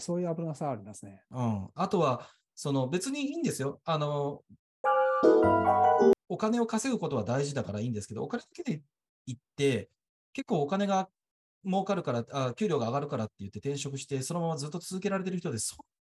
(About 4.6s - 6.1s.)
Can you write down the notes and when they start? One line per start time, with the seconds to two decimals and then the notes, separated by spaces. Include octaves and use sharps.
4.84 C5 G#5 D6 F6 F#6
5.23 B3 E4 F#4 A4 B4 D#5
5.42 G2 E5 F5 B5 F6
5.65 A4 D#5 F#5 G5 B5 C#6
5.83 A#4 B5 F#6
5.98 A#3 G4 G#4 A#4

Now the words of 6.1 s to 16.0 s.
お金を稼ぐことは大事だからいいんですけど、お金だけで行って、結構お金が儲かるから、あ給料が上がるからって言って転職して、そのままずっと続けられてる人で、そんな